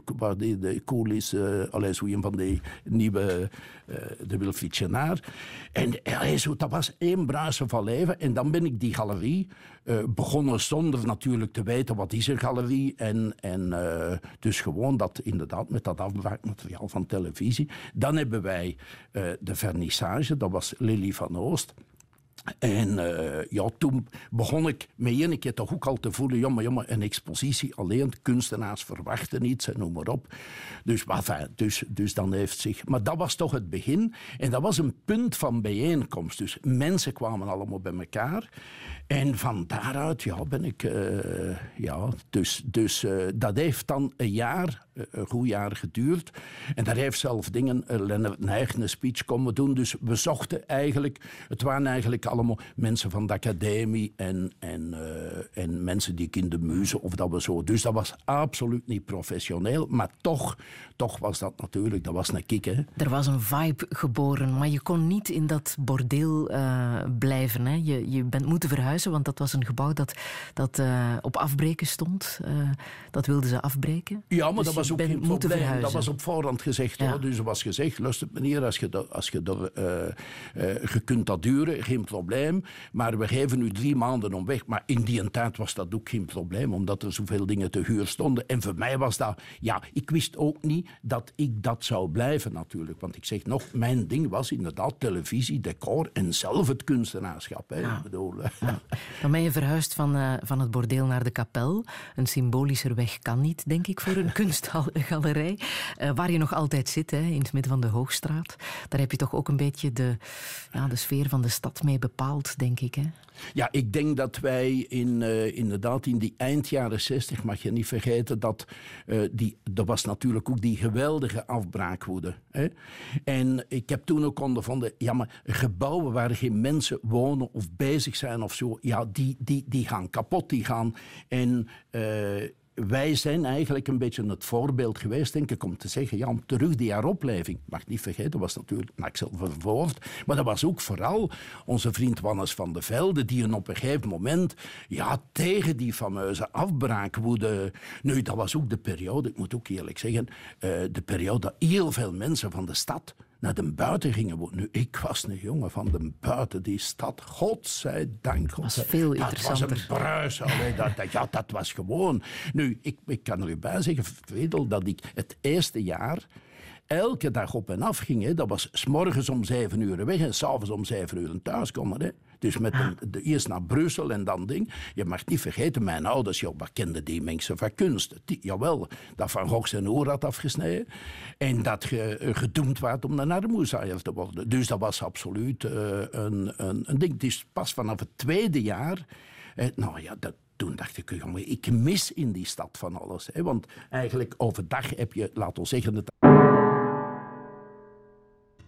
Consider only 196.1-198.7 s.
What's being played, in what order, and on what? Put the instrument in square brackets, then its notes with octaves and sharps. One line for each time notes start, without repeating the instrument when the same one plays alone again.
[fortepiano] B2 D3 G#3